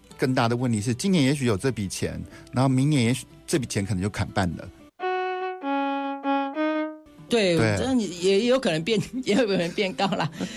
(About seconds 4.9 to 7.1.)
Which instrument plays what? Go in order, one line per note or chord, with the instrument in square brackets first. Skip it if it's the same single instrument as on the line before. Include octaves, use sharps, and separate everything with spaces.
[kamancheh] F#4
C#4
C#4
D#4